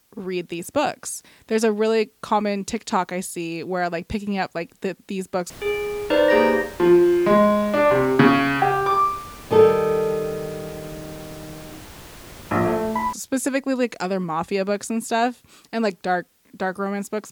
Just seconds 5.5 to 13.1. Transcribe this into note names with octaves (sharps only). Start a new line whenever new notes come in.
G#4
D#4 B4 C5 D5
A#3 G4 G#4 A#5 G6 A#6
F3
G#3
D4
C3
C#3
G4
D6
D#3 G3 A4
A#1
A3
B5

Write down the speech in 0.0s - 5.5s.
read these books. There's a really common TikTok I see where like picking up like the, these books,